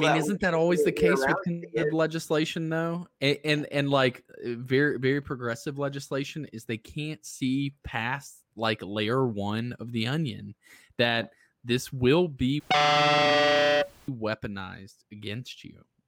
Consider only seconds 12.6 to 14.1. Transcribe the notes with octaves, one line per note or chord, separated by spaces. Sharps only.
D5 F#5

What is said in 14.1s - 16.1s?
weaponized against you